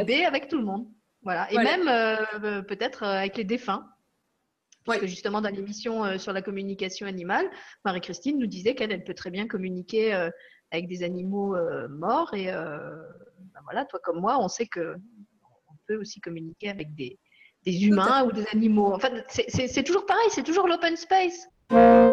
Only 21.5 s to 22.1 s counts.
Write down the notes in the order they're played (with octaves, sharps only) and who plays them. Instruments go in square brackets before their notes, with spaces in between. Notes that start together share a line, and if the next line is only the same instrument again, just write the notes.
[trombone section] A#3 [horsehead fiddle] C5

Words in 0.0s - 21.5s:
bébés, avec tout le monde. Voilà. Et Voilà. même euh, peut-être euh, avec les défunts. Parce Ouais. que justement, dans l'émission euh, sur la communication animale, Marie-Christine nous disait qu'elle elle peut très bien communiquer euh, avec des animaux euh, morts. Et euh, ben voilà, toi comme moi, on sait que on peut aussi communiquer avec des, des humains ou des animaux. En fait, c'est- toujours pareil, c'est toujours l'open space.